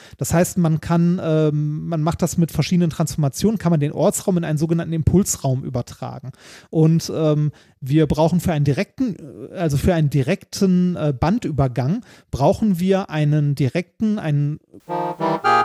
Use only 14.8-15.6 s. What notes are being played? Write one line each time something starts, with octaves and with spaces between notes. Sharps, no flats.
D#3 F3
D#3 E3 G3
A#2 G4 G#4 G5 F6